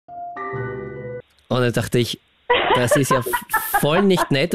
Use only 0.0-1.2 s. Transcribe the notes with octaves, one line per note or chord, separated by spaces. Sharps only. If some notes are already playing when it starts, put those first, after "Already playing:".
F5
G4 A5 D6 A#6 B6
C#2 B2 G4 F#6 A#6
B4